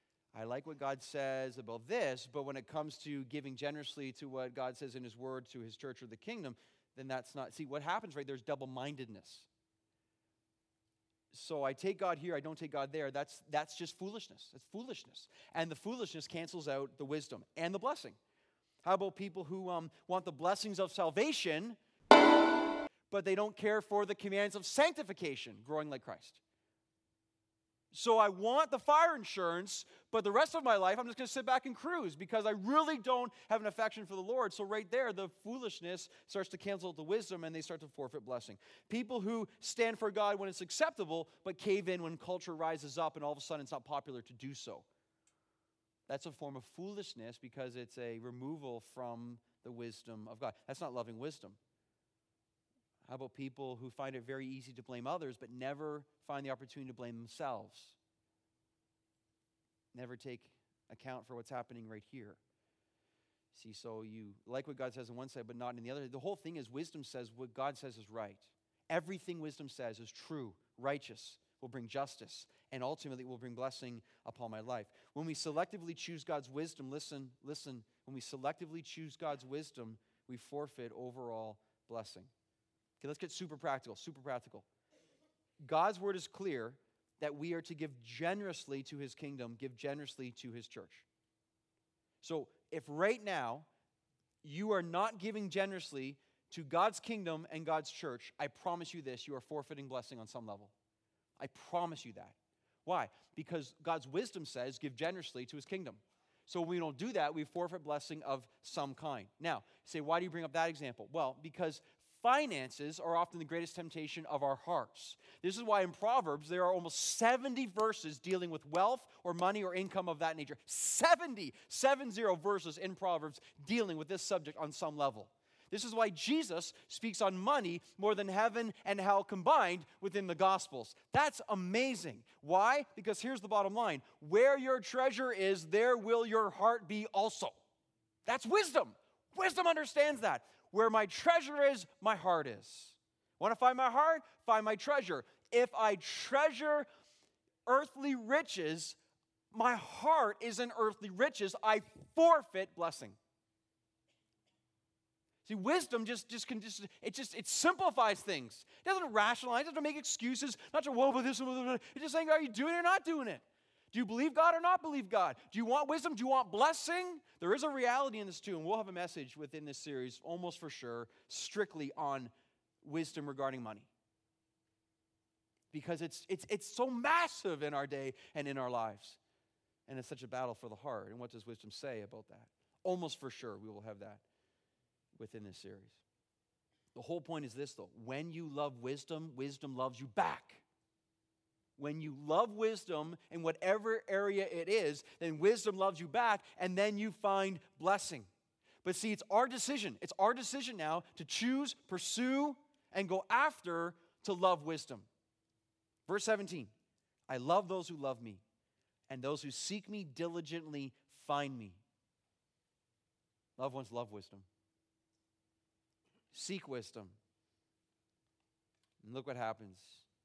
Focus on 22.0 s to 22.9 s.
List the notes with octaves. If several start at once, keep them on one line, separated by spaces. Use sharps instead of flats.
D4 E4